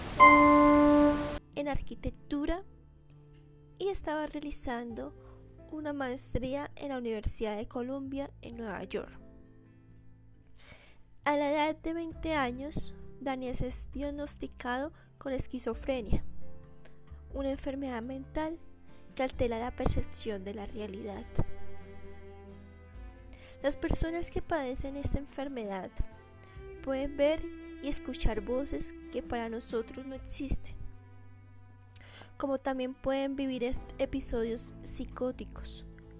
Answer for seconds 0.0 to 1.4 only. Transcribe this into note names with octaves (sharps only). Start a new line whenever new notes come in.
D4 C6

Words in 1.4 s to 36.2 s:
en arquitectura y estaba realizando una maestría en la Universidad de Columbia en Nueva York. A la edad de 20 años, Daniel es diagnosticado con esquizofrenia, una enfermedad mental que altera la percepción de la realidad. Las personas que padecen esta enfermedad pueden ver y escuchar voces que para nosotros no existen, como también pueden vivir episodios psicóticos,